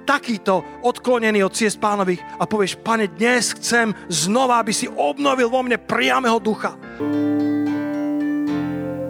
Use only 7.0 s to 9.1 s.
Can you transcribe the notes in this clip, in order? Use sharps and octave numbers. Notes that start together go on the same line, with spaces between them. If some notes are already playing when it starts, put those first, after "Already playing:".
Already playing: A2 D3 A3 D4 F4 A4
G4
G4
D3 G3 D4 G5
F5
D5
F2 C3 F3 C4 A4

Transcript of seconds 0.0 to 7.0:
takýto odklonený od ciest pánových a povieš, pane, dnes chcem znova, aby si obnovil vo mne priamého ducha